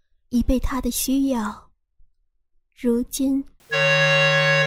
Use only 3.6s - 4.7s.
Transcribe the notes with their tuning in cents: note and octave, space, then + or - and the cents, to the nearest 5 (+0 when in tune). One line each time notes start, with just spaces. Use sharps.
D#3 -40 C#5 +0